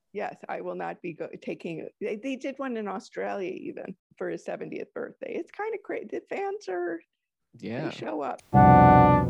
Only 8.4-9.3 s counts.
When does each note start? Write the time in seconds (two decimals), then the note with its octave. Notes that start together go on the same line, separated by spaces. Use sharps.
8.54 C2 F2 B2 D4 F#5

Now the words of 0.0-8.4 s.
Yes, I will not be go- taking. They, they did one in Australia even for his 70th birthday. It's kind of crazy. The fans are Yeah. they show up.